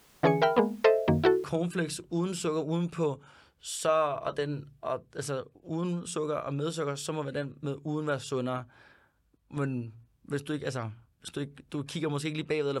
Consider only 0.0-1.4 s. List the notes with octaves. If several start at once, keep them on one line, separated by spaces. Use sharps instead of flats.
D3 E3 C#4 G#4 G#5 C#7
A#4 E5 G5 B5 F6
G#3 A#3 B3
A4 C5 D#5 E5
F#2 D#3 A#3
E4 F#4 A4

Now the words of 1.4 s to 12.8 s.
cornflakes uden sukker udenpå, så, og den, og, altså uden sukker og med sukker, så må den med uden være sundere. Men hvis du ikke, altså, hvis du, ikke, du kigger måske ikke lige bagved, eller